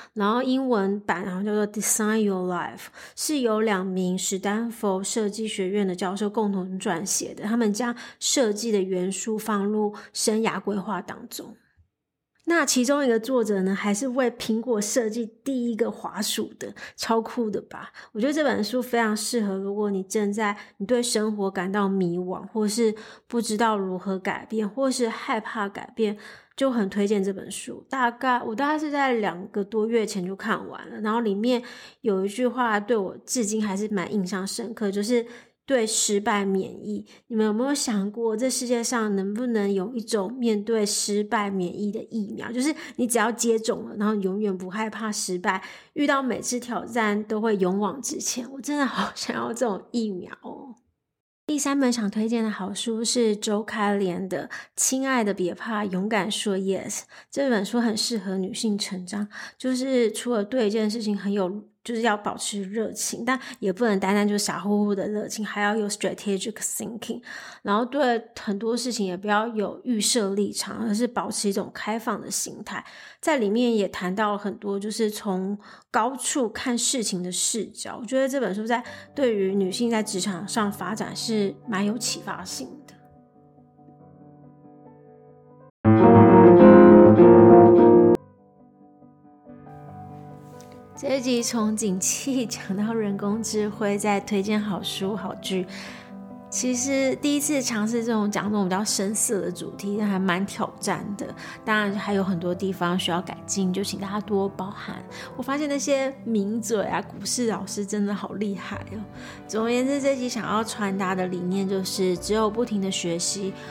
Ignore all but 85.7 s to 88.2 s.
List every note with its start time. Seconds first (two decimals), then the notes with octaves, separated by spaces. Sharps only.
85.85 A2
86.00 F#3 A#3
86.15 A2
86.30 F#3 A#3
86.44 F3
86.59 G#3 C4 D#4
86.73 F3
86.90 G#3 C4 D#4
87.04 A2
87.18 F3 A#3
87.33 A2
87.49 F3 A#3
87.64 F3
87.78 A#3 D#4
87.93 F3